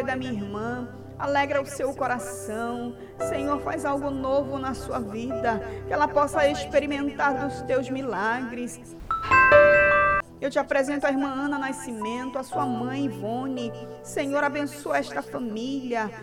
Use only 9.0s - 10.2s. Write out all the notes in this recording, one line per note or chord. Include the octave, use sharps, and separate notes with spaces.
E6
C6 G6 B6 E7
D5 E6
G6 B6 E7
D6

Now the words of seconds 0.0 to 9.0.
da minha irmã. Alegra o seu coração. Senhor, faz algo novo na sua vida. Que ela possa experimentar dos teus milagres.